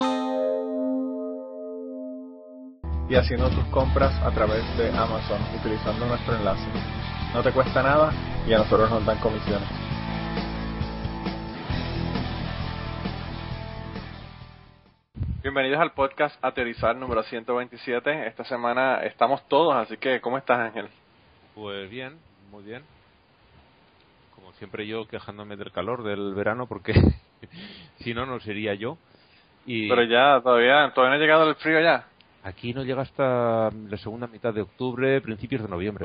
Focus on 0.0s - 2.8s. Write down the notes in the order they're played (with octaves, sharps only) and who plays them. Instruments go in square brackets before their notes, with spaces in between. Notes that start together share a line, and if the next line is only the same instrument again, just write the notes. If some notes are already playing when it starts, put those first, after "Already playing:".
[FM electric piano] C4 A4 C5 D#5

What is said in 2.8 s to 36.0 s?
y haciendo tus compras a través de Amazon utilizando nuestro enlace. No te cuesta nada y a nosotros nos dan comisiones. Bienvenidos al podcast Ateorizar número 127. Esta semana estamos todos, así que ¿cómo estás Ángel? Pues bien, muy bien. Como siempre yo quejándome del calor del verano porque si no, no sería yo. Y Pero ya, todavía, todavía no ha llegado el frío ya. Aquí no llega hasta la segunda mitad de octubre, principios de noviembre.